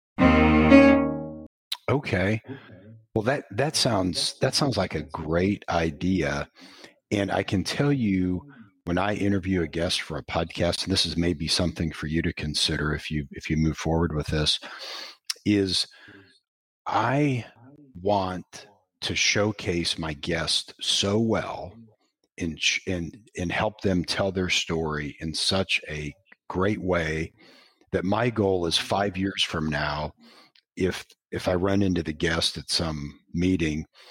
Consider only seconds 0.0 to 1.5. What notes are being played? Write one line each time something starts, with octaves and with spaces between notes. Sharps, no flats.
D#2 D#3 C4
C#4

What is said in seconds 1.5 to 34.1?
Okay. Well, that, that sounds, that sounds like a great idea. And I can tell you, when I interview a guest for a podcast, and this is maybe something for you to consider if you if you move forward with this, is I want to showcase my guest so well and and and help them tell their story in such a great way that my goal is 5 years from now if if I run into the guest at some meeting